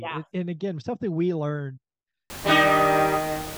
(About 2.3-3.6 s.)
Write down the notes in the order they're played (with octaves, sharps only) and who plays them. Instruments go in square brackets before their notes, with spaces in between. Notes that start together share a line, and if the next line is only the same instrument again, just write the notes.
[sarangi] D#3 [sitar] G3 D4 D#4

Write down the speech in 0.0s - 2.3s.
Yeah. And again, something we learned,